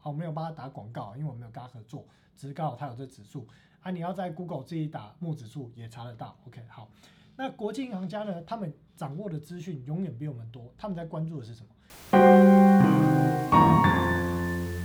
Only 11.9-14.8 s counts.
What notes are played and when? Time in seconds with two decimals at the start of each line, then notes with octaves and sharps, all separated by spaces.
12.13 G3 F#4 C5 G5
12.80 C3 D#3
13.52 D#1 A1 F#2 A#5 C#6
13.84 F2 A6